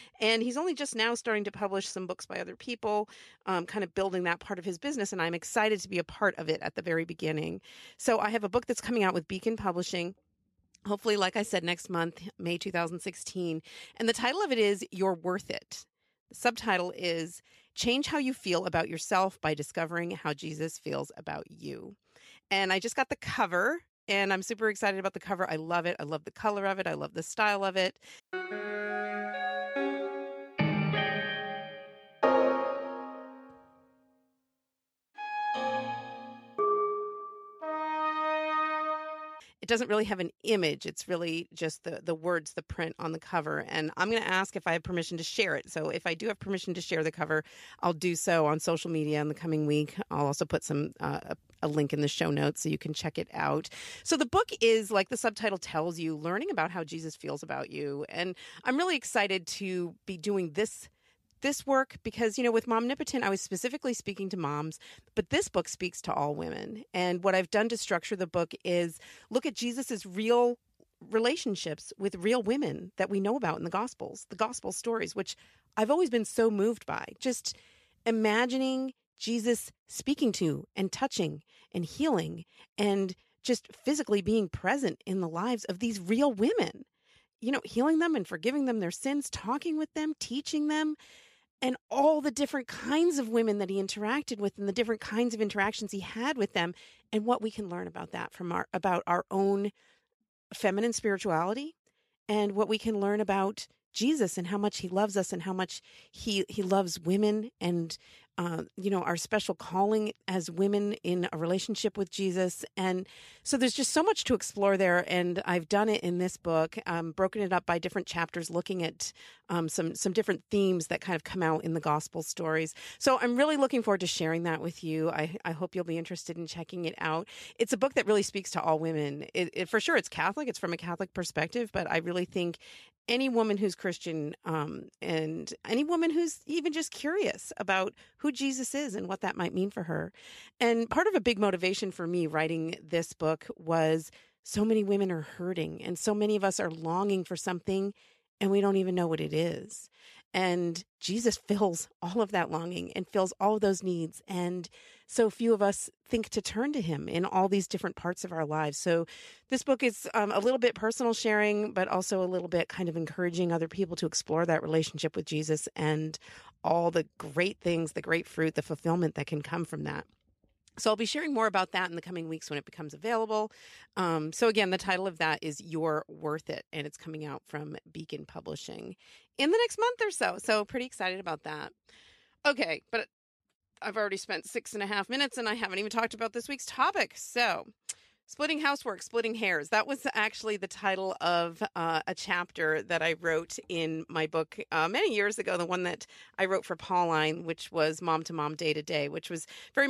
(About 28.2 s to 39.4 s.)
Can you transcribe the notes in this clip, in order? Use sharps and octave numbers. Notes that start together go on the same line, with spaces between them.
F#4
G#3
F#5
C#5
C#4 G4
D#3 G#3 A4 D5
G3
G#4 C#5 D#5 G5
C4 A#4 C#5 D#5 G#5
G#5
A#2 C4 D#5
G#4
D#4 D#5